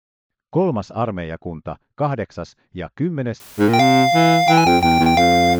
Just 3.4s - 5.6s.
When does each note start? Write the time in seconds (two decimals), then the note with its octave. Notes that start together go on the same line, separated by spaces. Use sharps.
3.59 G#2
3.69 A#2 G5
3.79 C3 F5
4.14 E3
4.48 E3 G5
4.58 G#5
4.66 F2 G5
4.82 E2 G5
5.00 E2
5.06 G5
5.17 F2 F5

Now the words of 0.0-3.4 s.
Kolmas armeijakunta, 8. ja 10.